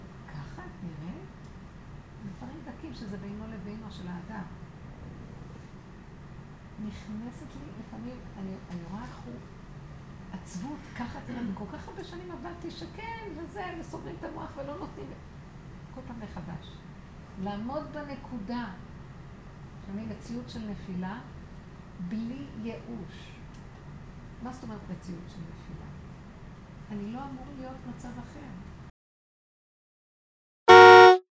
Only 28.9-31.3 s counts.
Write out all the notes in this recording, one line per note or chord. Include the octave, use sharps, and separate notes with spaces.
F#4 A#4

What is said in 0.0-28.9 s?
ככה את נראית? דברים דקים שזה בינו לבינו של האדם. נכנסת לי לפעמים, אני, אני רואה איך הוא עצבות, ככה תראה, וכל כך הרבה שנים עבדתי שכן, וזה, וסוגרים את המוח ולא נותנים, כל פעם מחדש. לעמוד בנקודה, שאני מציאות של נפילה, בלי ייאוש. מה זאת אומרת מציאות של נפילה? אני לא אמור להיות מצב אחר.